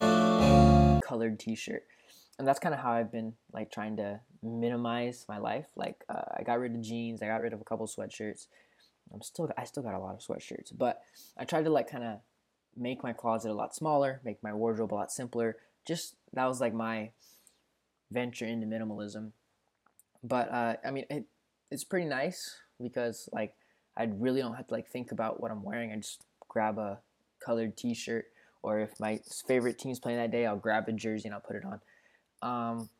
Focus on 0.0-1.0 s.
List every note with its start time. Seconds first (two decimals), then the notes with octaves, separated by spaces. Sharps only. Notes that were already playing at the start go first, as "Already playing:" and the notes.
Already playing: A2 F3 A3 D4 F#4
0.39 D2 C#3 F3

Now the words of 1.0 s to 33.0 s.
colored T-shirt, and that's kind of how I've been like trying to minimize my life. Like uh, I got rid of jeans, I got rid of a couple sweatshirts. I'm still I still got a lot of sweatshirts, but I tried to like kind of make my closet a lot smaller, make my wardrobe a lot simpler, just that was like my venture into minimalism. But uh, I mean, it, it's pretty nice because like I really don't have to like think about what I'm wearing. I just grab a colored T-shirt, or if my favorite team's playing that day, I'll grab a jersey and I'll put it on. Um,